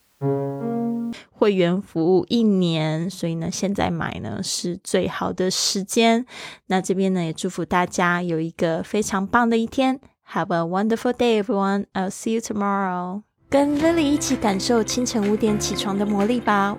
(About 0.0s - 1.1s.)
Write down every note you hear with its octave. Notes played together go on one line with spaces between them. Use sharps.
C#3
A#3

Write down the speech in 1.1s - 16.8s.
会员服务一年。所以呢，现在买呢是最好的时间。那这边呢也祝福大家有一个非常棒的一天。Have a wonderful day, everyone. I'll see you tomorrow. 跟 Lily 一起感受清晨五点起床的魔力吧！